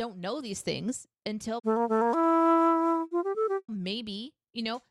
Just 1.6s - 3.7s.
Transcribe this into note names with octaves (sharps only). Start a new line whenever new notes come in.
A3
A#3
A3
A#3
E4
F4
G4
A4
G4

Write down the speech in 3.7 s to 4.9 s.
maybe, you know,